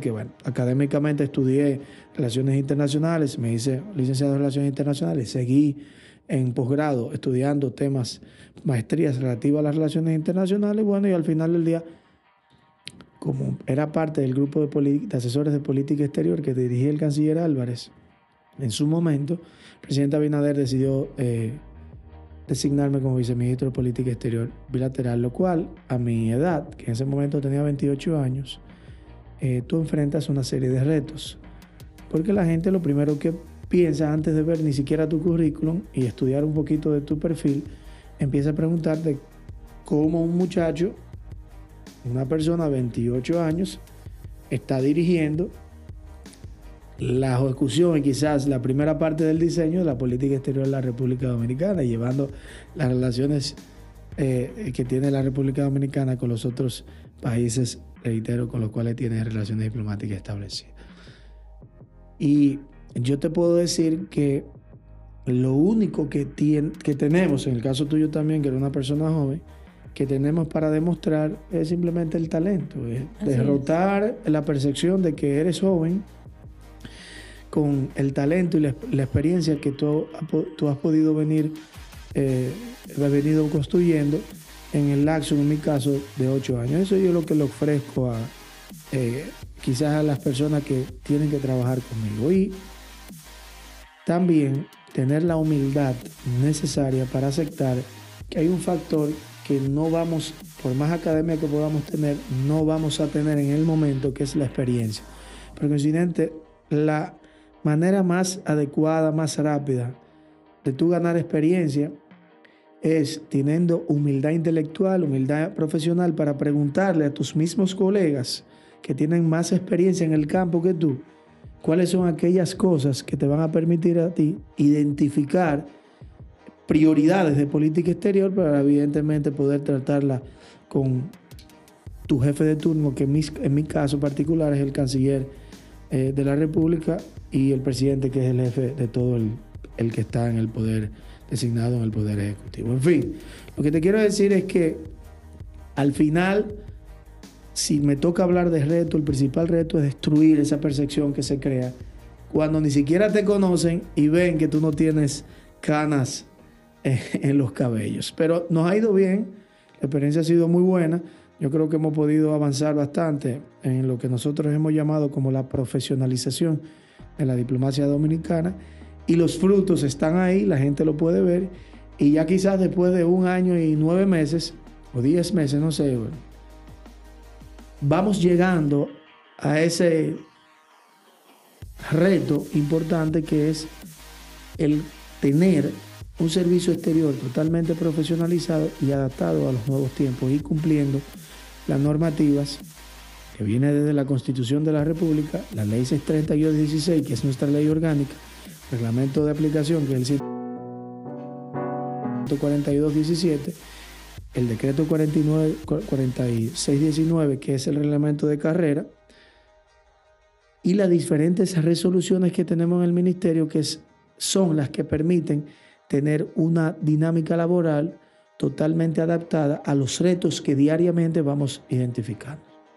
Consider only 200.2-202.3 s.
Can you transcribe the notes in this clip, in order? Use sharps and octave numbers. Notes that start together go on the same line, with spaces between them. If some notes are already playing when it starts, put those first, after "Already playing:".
Already playing: B2 F#3 B3 F#4 A4
B2 F#3 B3 F#4 A4
C#3 F#3 B3 D4 F#4
C#3 F#3 B3 D4 F#4
B2 G#3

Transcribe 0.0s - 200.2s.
que, bueno, académicamente estudié relaciones internacionales, me hice licenciado en relaciones internacionales, seguí en posgrado estudiando temas, maestrías relativas a las relaciones internacionales, bueno, y al final del día como era parte del grupo de, asesores de política exterior que dirigía el canciller Álvarez, en su momento, el presidente Abinader decidió eh, designarme como viceministro de política exterior bilateral, lo cual a mi edad, que en ese momento tenía 28 años, eh, tú enfrentas una serie de retos. Porque la gente lo primero que piensa antes de ver ni siquiera tu currículum y estudiar un poquito de tu perfil, empieza a preguntarte cómo un muchacho una persona de 28 años está dirigiendo la ejecución y quizás la primera parte del diseño de la política exterior de la República Dominicana, llevando las relaciones eh, que tiene la República Dominicana con los otros países, reitero, con los cuales tiene relaciones diplomáticas establecidas. Y yo te puedo decir que lo único que, que tenemos, en el caso tuyo también, que era una persona joven, que tenemos para demostrar es simplemente el talento, derrotar la percepción de que eres joven con el talento y la, experiencia que tú, has podido venir, eh, construyendo en el lapso, en mi caso, de ocho años. Eso yo es lo que le ofrezco a eh, quizás a las personas que tienen que trabajar conmigo. Y también tener la humildad necesaria para aceptar que hay un factor que no vamos, por más academia que podamos tener, no vamos a tener en el momento, que es la experiencia. Por coincidente, la manera más adecuada, más rápida de tú ganar experiencia es teniendo humildad intelectual, humildad profesional para preguntarle a tus mismos colegas que tienen más experiencia en el campo que tú, cuáles son aquellas cosas que te van a permitir a ti identificar prioridades de política exterior para evidentemente poder tratarla con tu jefe de turno, que en mi, caso particular es el canciller eh, de la República y el presidente que es el jefe de todo el, el que está en el poder designado en el poder ejecutivo. En fin, lo que te quiero decir es que al final, si me toca hablar de reto, el principal reto es destruir esa percepción que se crea cuando ni siquiera te conocen y ven que tú no tienes canas en los cabellos. Pero nos ha ido bien, la experiencia ha sido muy buena. Yo creo que hemos podido avanzar bastante en lo que nosotros hemos llamado como la profesionalización de la diplomacia dominicana y los frutos están ahí, la gente lo puede ver y ya quizás después de un año y nueve meses o diez meses, no sé, vamos llegando a ese reto importante que es el tener un servicio exterior totalmente profesionalizado y adaptado a los nuevos tiempos y cumpliendo las normativas que viene desde la Constitución de la República, la Ley 632-16, que es nuestra ley orgánica, reglamento de aplicación, que es el